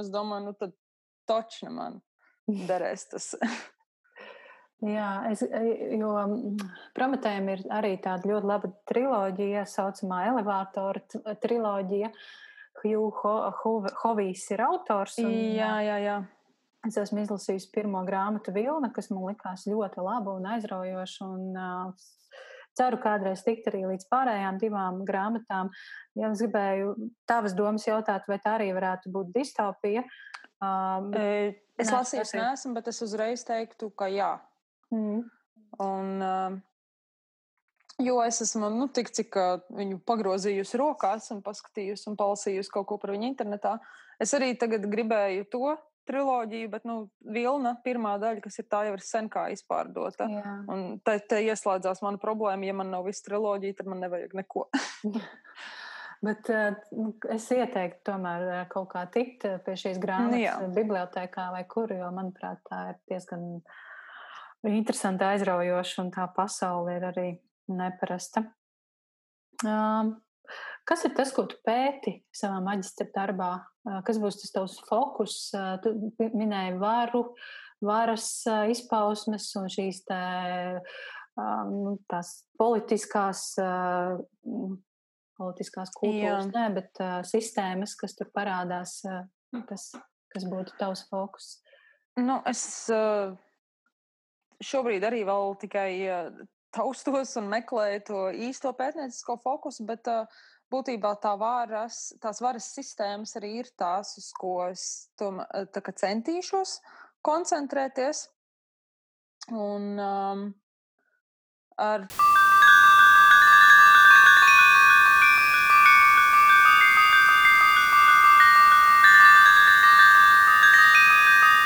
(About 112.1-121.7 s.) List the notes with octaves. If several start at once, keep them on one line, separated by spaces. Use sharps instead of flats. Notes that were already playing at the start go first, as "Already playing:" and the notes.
D6
G6
D6
G#6
F#6 G6
D6
F#6 G6
D6
F#6 G#6
A6
D6
G#6
F#6 A6
G#6
D6
F#6 G6
G6
C#6
G#6
F#6 G#6
A6
C#6
D#7
F#6
C#6
F#6
C#6
F#6 D7
D6
F#6
D6
F#6 C#7
D6
F#6
D6
G6
D#6
G6 C7
D#6
G6
D#6
G6 C7
D#6
F#6
D6
F#6
D6
F#6 A#6
D6
F#6
D6
G6 A6
A6
D6
A6
G6
G#6
D6
G#6
G6 A6
D6 A#6
G6 A6
D6
G6
D#6
G6 G#6
A#6
D#6
A#6
G6 D#7
D#6
G6
D#6